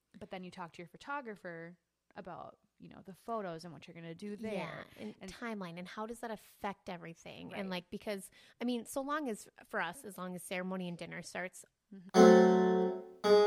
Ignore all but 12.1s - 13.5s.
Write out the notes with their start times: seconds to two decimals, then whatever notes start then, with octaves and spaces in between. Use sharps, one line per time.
12.14 F#3 A3 C4
13.24 G#3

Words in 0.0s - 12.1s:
but then you talk to your photographer about you know the photos and what you're going to do there Yeah, and, and timeline and how does that affect everything? Right. And like because I mean, so long as for us, as long as ceremony and dinner starts Mm-hmm.